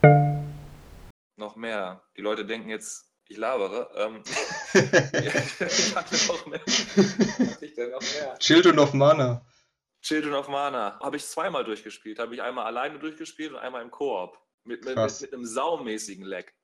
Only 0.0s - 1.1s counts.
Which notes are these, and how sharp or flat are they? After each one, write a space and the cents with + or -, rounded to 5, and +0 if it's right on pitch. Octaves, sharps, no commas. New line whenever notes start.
D3 -5 D5 +40 F5 +30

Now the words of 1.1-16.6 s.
noch mehr. Die Leute denken jetzt, ich labere. Ähm, ich hatte noch mehr. Hatte ich denn noch mehr? Children of Mana. Children of Mana. Habe ich zweimal durchgespielt. Habe ich einmal alleine durchgespielt und einmal im Koop. Mit, mit, mit, mit, einem saumäßigen Leck.